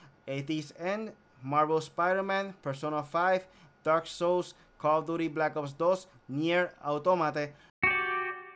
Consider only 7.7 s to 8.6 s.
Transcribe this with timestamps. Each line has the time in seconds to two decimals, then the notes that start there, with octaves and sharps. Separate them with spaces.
7.83 F#4
7.87 G4
7.90 D5